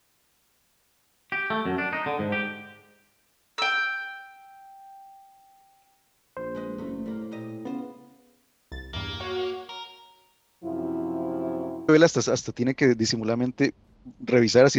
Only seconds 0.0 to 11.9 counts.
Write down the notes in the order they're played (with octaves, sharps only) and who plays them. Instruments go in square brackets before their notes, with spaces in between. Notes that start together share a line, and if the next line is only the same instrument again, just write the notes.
[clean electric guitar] G4
A3
F#2
D4
D#4
D3
G#2
G4
[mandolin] G5 E6
[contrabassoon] A#1 [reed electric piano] C5
[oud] G#3 B4 D#5
[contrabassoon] F#1 [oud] E2 A3
[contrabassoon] A2 [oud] G3 A#3
[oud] A#2 G4 D#5
[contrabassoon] C#3 [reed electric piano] B3 [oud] F4 C5
[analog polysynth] C2 A6
[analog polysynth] E2 G2 [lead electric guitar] A#3
[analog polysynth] F#4 C#5 F#5
[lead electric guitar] A#4
[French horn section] F#2 C3 F3 E4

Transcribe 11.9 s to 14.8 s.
Bella hasta, hasta tiene que disimuladamente revisar si